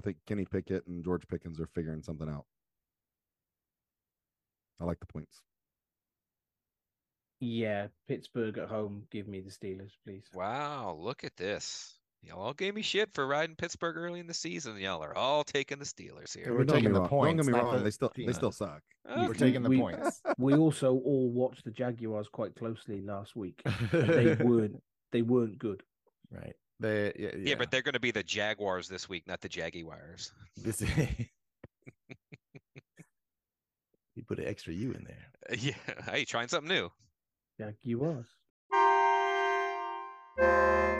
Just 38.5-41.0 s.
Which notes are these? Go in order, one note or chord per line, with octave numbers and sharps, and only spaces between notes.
F4 G4 G5 A#5 C6
D#2 G#3 F4 C5